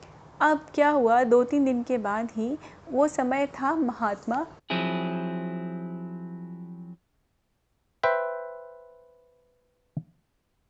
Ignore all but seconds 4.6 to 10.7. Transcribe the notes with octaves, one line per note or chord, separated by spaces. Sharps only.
F3 F#3 C4 E4 G#4
B4 C5 E5 G5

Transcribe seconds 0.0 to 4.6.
अब क्या हुआ? दो तीन दिन के बाद ही वो समय था महात्मा